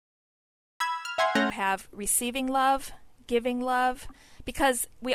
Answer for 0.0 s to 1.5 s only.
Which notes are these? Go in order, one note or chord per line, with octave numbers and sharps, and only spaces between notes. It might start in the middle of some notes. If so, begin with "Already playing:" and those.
B5 E6 G#6
F6
E5 F#5 G#5 C6 G#6
A3 C#4 F#5 F6 G6 A#6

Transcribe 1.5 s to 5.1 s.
have receiving love, giving love, because we